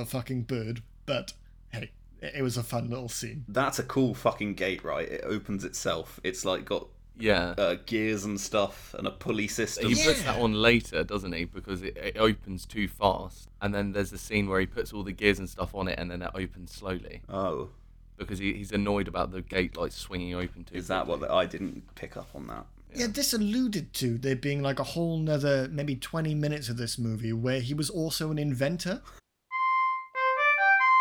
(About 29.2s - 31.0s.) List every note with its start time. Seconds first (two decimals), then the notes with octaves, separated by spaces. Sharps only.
29.52 C6
30.16 C5
30.38 D5
30.59 G5
30.80 C6